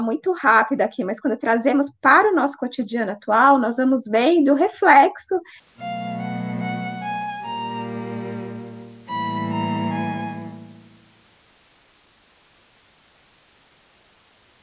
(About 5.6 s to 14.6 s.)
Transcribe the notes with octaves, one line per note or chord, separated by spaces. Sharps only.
B2 F#3 A3 F5
F#5
F#5
G#5
A#2 G3 A#3 A#5
A2 E3 G3 A#3 B5
A#5
G#5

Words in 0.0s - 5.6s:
muito rápida aqui, mas quando trazemos para o nosso cotidiano atual, nós vamos vendo o reflexo